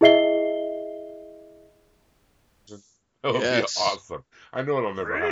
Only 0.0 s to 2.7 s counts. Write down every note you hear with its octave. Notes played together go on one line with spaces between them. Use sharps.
E4 G#4 D#5 E5 C7 G7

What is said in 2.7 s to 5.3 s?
version. That would Yes. be awesome. I know it'll never Preach.